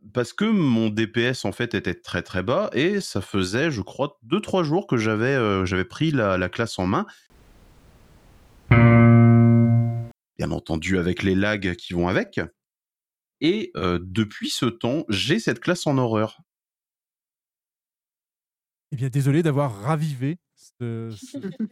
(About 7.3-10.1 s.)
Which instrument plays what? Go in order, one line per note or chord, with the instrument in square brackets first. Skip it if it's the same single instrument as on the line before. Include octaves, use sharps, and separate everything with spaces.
[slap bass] A#2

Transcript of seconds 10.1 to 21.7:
bien entendu avec les lags qui vont avec et euh, depuis ce temps j'ai cette classe en horreur Eh bien, désolé d'avoir ravivé ce, ce-